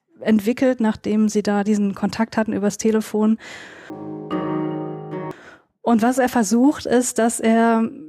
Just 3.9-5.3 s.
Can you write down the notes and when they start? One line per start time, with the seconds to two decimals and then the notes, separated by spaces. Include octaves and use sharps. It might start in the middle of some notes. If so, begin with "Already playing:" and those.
Already playing: G#2 D#3 F#3
4.30 G#2 D#3 F#3 D#4
5.11 D#3 F#3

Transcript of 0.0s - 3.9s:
entwickelt, nachdem sie da diesen Kontakt hatten übers Telefon